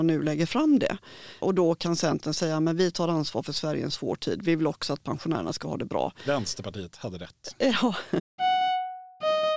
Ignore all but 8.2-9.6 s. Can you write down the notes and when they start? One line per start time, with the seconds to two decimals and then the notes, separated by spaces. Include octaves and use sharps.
8.41 F#5
9.22 D#5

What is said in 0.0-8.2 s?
nu lägger fram det. Och då kan Centern säga men vi tar ansvar för Sverige i en svår tid. Vi vill också att pensionärerna ska ha det bra. Vänsterpartiet hade rätt. Ja,